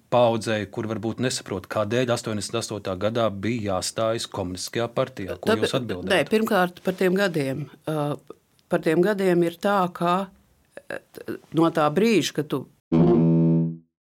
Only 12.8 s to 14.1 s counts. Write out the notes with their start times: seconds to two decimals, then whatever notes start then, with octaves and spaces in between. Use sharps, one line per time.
12.92 E2
12.99 F2
13.06 A#2
13.13 E2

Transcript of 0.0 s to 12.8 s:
paudzei, kur varbūt nesaprot, kādēļ 88. gadā bija jāstājas komunistiskajā partijā. Ko Tāpēc, jūs atbildējat? Nē, pirmkārt, par tiem gadiem. Uh, par tiem gadiem ir tā, ka uh, no tā brīža, kad tu